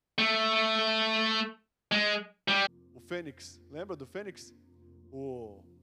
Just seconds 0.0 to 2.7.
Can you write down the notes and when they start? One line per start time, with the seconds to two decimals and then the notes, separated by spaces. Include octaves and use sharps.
0.18 A3
1.92 G#3
2.48 G3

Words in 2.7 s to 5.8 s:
o Fênix, lembra do Fênix? O,